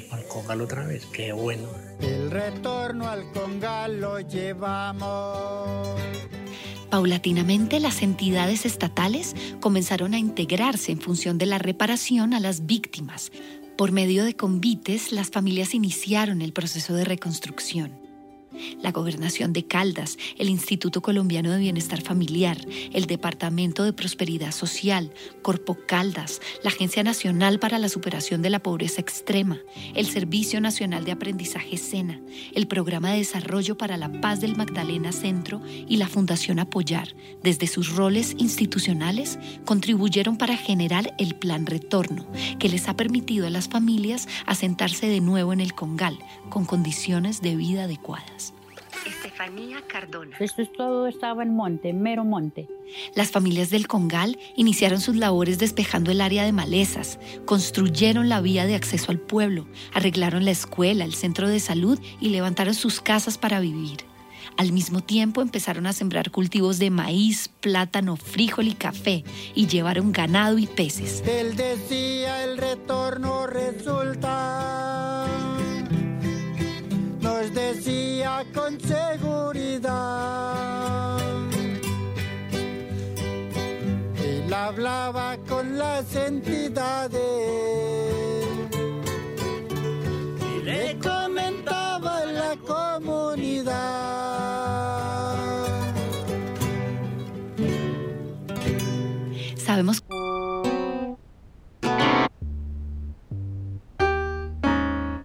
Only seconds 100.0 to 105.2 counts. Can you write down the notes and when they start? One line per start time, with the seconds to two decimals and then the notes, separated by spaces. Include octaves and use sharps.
100.11 F#3 D6
100.64 B3 C4
101.83 B2 A3 B3
102.00 C3 B3 C#4 D#4
102.42 D2
103.31 G2
104.00 D#2 G4 G5
104.63 G#2 C#4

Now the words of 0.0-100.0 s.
para el Congal otra vez. Qué bueno. El retorno al Congal lo llevamos. Paulatinamente las entidades estatales comenzaron a integrarse en función de la reparación a las víctimas. Por medio de convites, las familias iniciaron el proceso de reconstrucción. La Gobernación de Caldas, el Instituto Colombiano de Bienestar Familiar, el Departamento de Prosperidad Social, Corpo Caldas, la Agencia Nacional para la Superación de la Pobreza Extrema, el Servicio Nacional de Aprendizaje SENA, el Programa de Desarrollo para la Paz del Magdalena Centro y la Fundación Apoyar, desde sus roles institucionales, contribuyeron para generar el Plan Retorno, que les ha permitido a las familias asentarse de nuevo en el Congal, con condiciones de vida adecuadas. Estefanía Cardona. Esto es todo estaba en monte, mero monte. Las familias del Congal iniciaron sus labores despejando el área de malezas, construyeron la vía de acceso al pueblo, arreglaron la escuela, el centro de salud y levantaron sus casas para vivir. Al mismo tiempo empezaron a sembrar cultivos de maíz, plátano, frijol y café y llevaron ganado y peces. Él decía el retorno resulta con seguridad. Él hablaba con las entidades y le comentaba en la comunidad. Sabemos